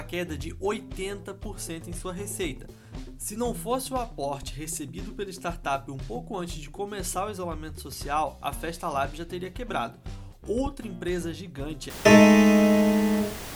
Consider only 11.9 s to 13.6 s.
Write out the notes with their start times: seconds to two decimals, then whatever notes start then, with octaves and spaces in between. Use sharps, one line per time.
12.05 G#3 A3 D#4 A4